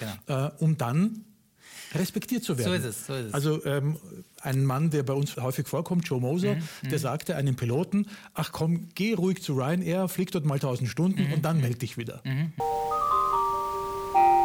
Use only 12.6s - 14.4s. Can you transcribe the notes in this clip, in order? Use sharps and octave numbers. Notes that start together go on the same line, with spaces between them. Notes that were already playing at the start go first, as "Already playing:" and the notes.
Already playing: A#4 G5 A#5
D5
D5 D#6
D6
G4 C6 D#6
G4 A#5 D6
D5
G4
G4
F4 G5 A#5